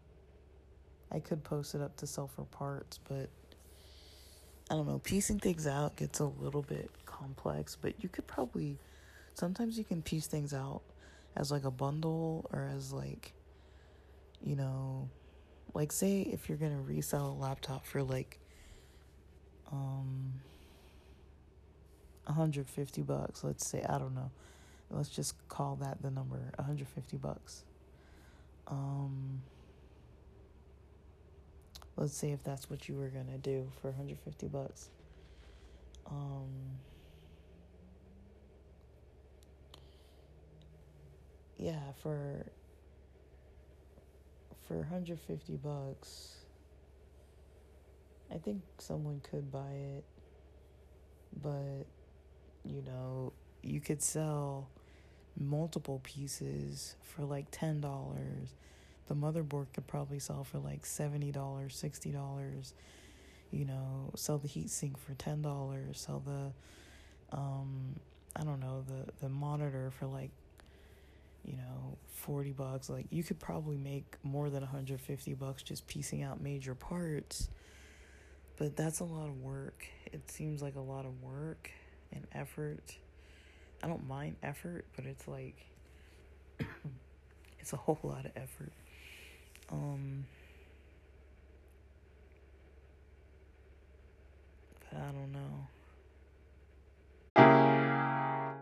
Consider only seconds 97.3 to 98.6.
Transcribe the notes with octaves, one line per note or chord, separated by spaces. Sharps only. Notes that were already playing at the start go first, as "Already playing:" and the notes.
C#3 A#3 E4 G4 G#4